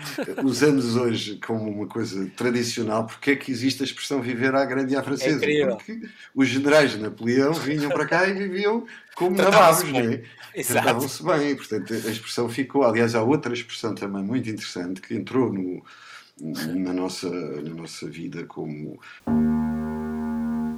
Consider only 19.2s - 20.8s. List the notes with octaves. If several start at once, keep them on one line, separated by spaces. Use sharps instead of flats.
D#2